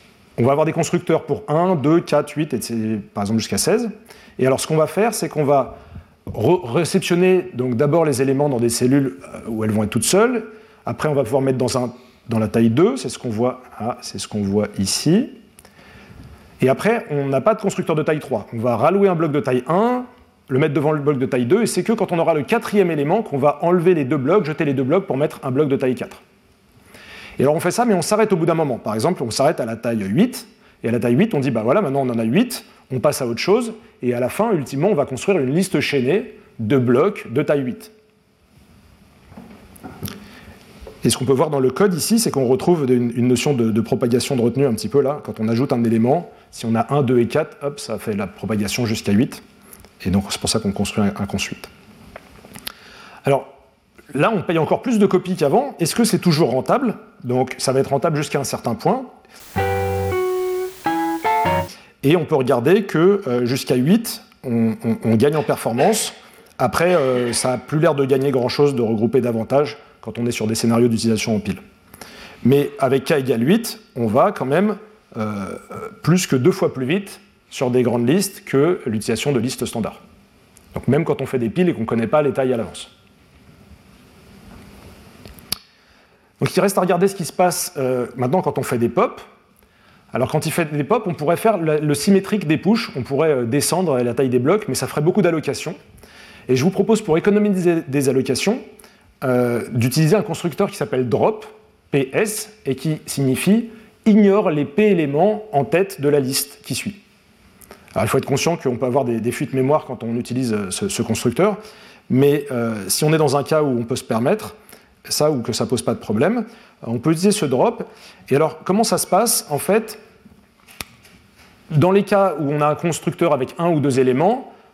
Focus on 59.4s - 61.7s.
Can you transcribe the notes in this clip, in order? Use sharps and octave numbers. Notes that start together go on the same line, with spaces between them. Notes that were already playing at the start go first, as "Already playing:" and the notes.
F#2 G4 B4
F#4
E4 G#5
A4 F5 A5
F#2 E3 F4 C#5 D#5 A#5